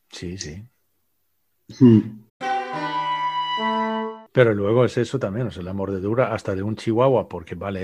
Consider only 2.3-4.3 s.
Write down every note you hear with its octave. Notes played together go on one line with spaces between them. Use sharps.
B3 F#4 G4
D#3 D4 B5
A3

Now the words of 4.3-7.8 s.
Pero luego es eso también, o sea, la mordedura hasta de un chihuahua, porque vale,